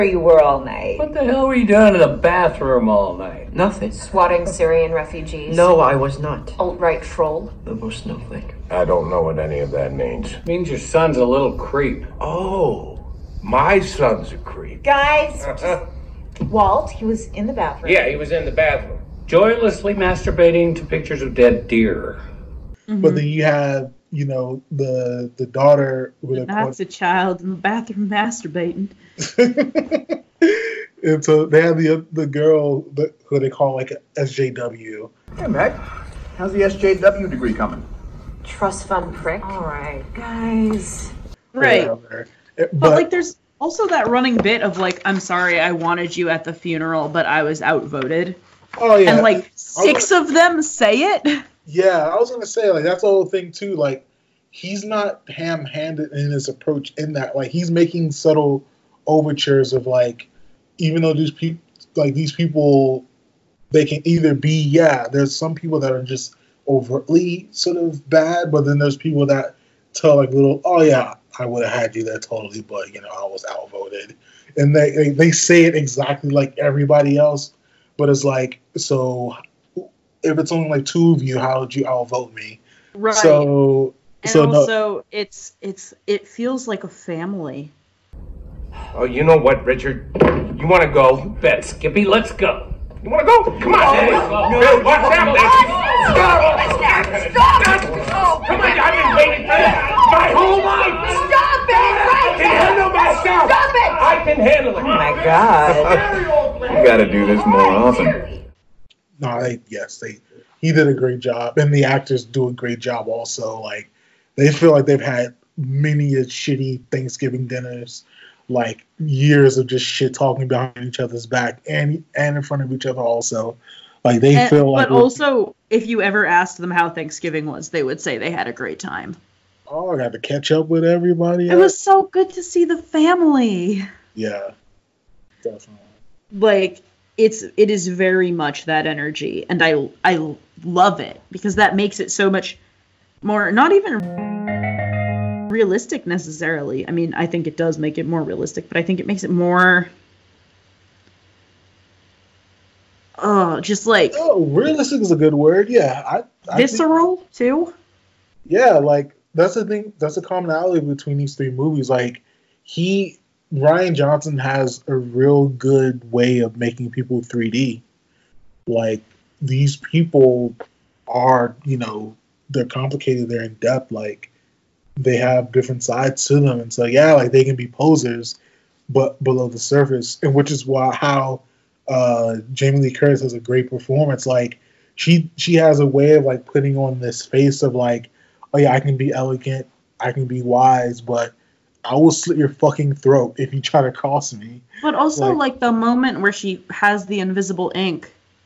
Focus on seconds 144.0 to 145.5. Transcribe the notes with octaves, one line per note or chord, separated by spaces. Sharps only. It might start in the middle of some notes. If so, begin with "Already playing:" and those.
Already playing: F3
G#3
G#2 D#5 F5
E5 F#5
G#2 D#5 F5
D#5 F5
G#3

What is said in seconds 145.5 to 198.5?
realistic necessarily. I mean, I think it does make it more realistic, but I think it makes it more. Oh, just like oh realistic is a good word yeah i, I think- visceral too. Yeah, like that's the thing. That's the commonality between these three movies. Like he, Rian Johnson has a real good way of making people 3D. Like these people are, you know, they're complicated. They're in depth. Like they have different sides to them, and so yeah, like they can be posers, but below the surface, and which is why how uh, Jamie Lee Curtis has a great performance. Like she she has a way of like putting on this face of like, oh yeah, I can be elegant, I can be wise, but I will slit your fucking throat if you try to cross me. But also Like- like, the moment where she has the invisible ink,